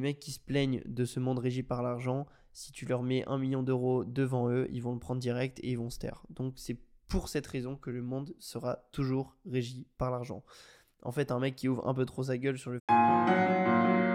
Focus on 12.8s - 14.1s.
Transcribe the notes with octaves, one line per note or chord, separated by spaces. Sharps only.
A#2 G#5
F3
F#3 F#5
F#3
A#2
F#3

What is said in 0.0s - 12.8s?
mecs qui se plaignent de ce monde régi par l'argent, si tu leur mets un million d'euros devant eux, ils vont le prendre direct et ils vont se taire. Donc c'est pour cette raison que le monde sera toujours régi par l'argent. En fait, un mec qui ouvre un peu trop sa gueule sur le